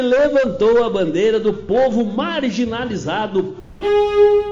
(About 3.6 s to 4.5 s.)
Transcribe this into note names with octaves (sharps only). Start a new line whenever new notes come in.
G#4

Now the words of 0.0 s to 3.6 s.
levantou a bandeira do povo marginalizado,